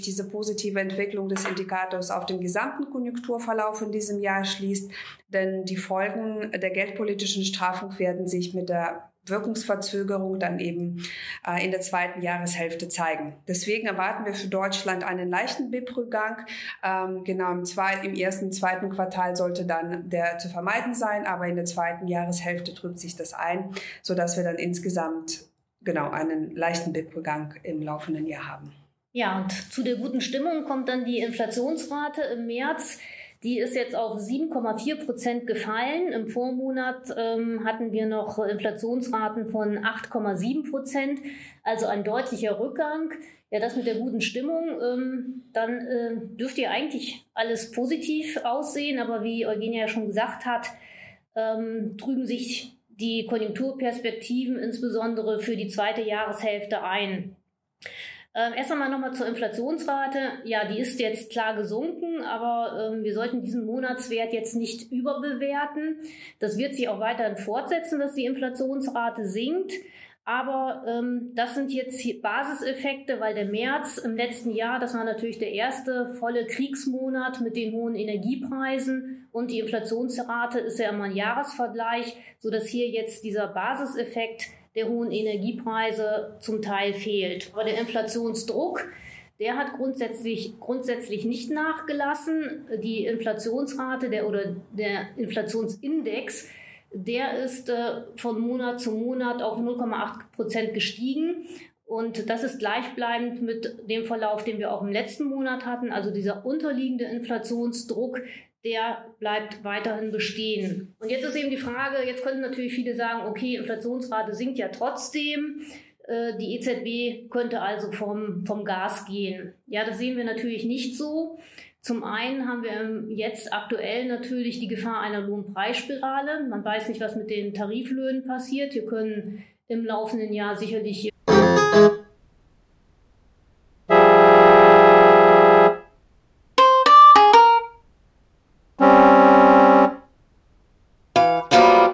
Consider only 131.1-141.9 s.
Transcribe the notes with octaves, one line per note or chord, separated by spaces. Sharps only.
F2 G#2 G4
F2
G#4
E3 G#3
F3 G3 G#4 E5
C5
D5
G#4
A#4
G3 C4 C#4
E3 F5
F#2 F3 G3 A#3 B3 F4